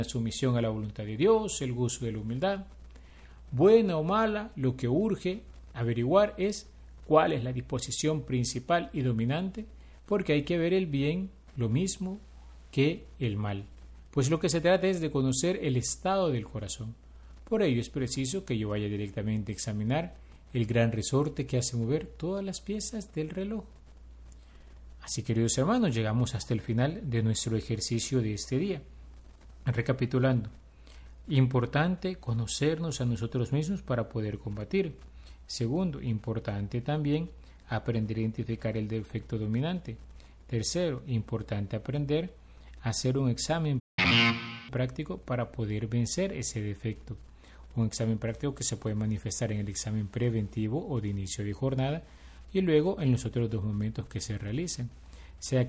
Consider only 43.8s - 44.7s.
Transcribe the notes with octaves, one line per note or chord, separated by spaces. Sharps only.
F#2
F2
A#2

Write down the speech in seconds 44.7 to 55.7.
práctico para poder vencer ese defecto. Un examen práctico que se puede manifestar en el examen preventivo o de inicio de jornada y luego en los otros dos momentos que se realicen, sea